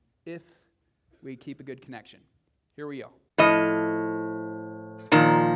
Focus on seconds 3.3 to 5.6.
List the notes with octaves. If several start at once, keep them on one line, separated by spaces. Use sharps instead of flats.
A2 F3 D#5
A#2 D#3 F3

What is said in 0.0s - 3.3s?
if we keep a good connection. Here we go